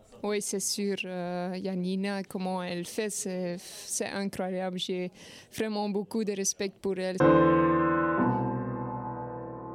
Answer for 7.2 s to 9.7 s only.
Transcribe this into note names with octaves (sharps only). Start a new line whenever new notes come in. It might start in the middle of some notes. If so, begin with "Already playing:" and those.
Already playing: E2 D3 C5
C2 B2